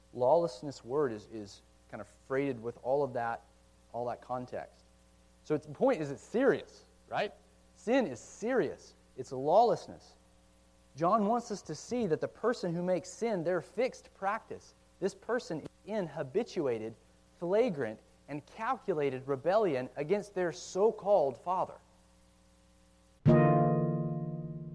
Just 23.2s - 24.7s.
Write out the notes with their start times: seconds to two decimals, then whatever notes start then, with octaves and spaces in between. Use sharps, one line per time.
23.26 D3 E3 A#3 F4 D#5